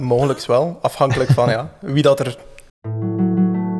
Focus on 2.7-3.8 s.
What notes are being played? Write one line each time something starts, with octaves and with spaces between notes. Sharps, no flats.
A2
F#3
F#3
F#3
A3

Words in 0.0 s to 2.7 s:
mogelijk wel. Afhankelijk van ja, wie dat er